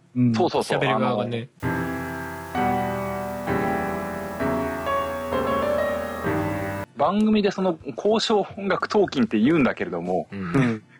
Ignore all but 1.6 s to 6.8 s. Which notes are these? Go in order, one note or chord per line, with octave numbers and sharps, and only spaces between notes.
F2 C3 E3
E2 B2 G3 F#5
F1 D#2 C#3 E3 G3 G5
E2 C#3 F#3 E5
C#5
E1 D#2 C#3 C5
C#5
D5
D#5
A1 G2 D#3 G3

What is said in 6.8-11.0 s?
番組でその交渉音楽トーキンって言うんだけれども、うんうん。